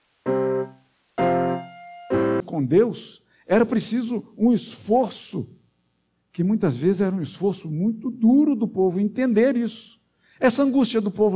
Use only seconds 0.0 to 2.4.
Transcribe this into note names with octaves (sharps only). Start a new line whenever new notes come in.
C3 G3 C4
C3 F3 C4 F5
A2 G3 C4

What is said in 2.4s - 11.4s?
com Deus, era preciso um esforço, que muitas vezes era um esforço muito duro do povo entender isso. Essa angústia do povo